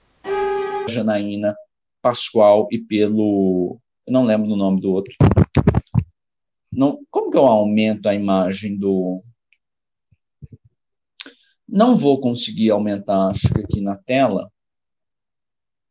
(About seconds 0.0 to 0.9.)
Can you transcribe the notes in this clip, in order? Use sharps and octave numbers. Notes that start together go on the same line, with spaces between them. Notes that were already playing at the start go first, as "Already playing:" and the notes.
G4 G#4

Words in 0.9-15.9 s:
Janaína Pascoal e pelo Eu não lembro do nome do outro. Não, como que eu aumento a imagem do. Não vou conseguir aumentar, acho que aqui na tela.